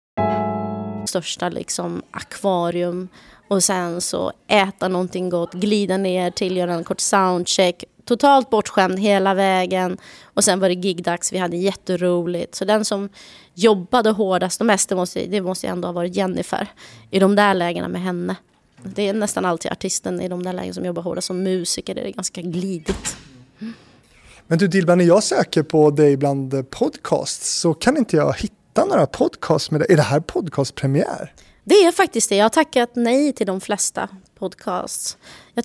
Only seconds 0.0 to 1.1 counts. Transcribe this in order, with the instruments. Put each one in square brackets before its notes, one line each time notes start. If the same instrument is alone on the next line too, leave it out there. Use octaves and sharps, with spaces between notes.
[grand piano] G#2 F#3 A3 E5 G#5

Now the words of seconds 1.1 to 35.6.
största liksom akvarium och sen så äta någonting gott, glida ner till, göra en kort soundcheck, totalt bortskämd hela vägen och sen var det gigdags, vi hade jätteroligt. Så den som jobbade hårdast och mest, det måste, det måste ändå ha varit Jennifer i de där lägena med henne. Det är nästan alltid artisten i de där lägena som jobbar hårdast. Som musiker är det ganska glidigt. Men du Dilba, när jag söker på dig bland podcasts så kan inte jag hitta några podcasts med dig. Är det här podcastpremiär? Det är faktiskt det. Jag har tackat nej till de flesta podcasts. Jag